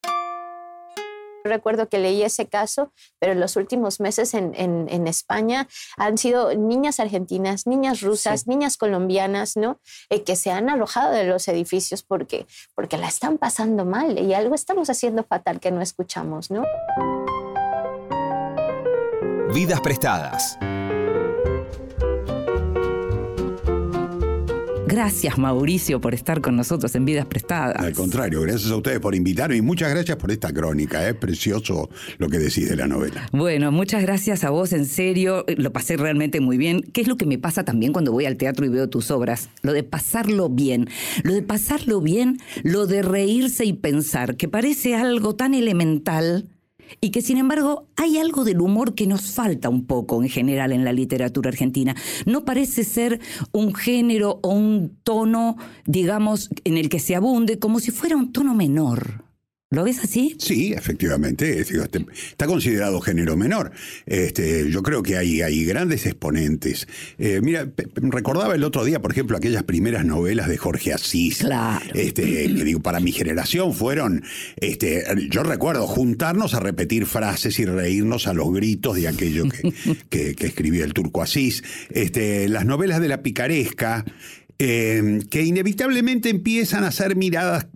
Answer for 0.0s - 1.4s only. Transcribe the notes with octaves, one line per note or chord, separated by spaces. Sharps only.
F4 D6
G#4